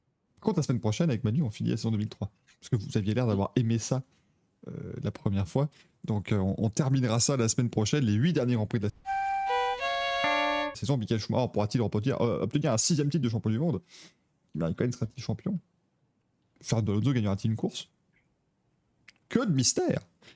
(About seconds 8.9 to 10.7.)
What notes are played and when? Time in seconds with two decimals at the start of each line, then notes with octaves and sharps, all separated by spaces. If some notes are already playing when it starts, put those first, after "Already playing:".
9.06 G5
9.48 B4
9.81 C#5 F5
10.24 D4